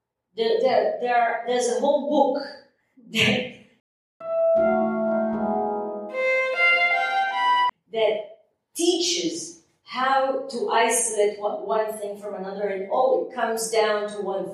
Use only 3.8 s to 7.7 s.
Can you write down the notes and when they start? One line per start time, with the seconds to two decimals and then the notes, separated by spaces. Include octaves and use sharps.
4.20 E5
4.56 A3 E4 F#4 F5
5.08 G#3 D#4
5.33 G#3 B3 G#4 G#5
6.13 C5
6.56 F5
6.94 G5
7.34 B5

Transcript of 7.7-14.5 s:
that teaches how to isolate one thing from another, and all it comes down to one